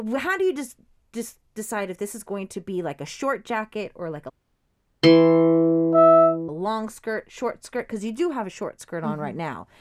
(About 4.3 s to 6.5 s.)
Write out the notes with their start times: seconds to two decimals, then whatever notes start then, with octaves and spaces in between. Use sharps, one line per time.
5.03 E3 C6
5.93 E5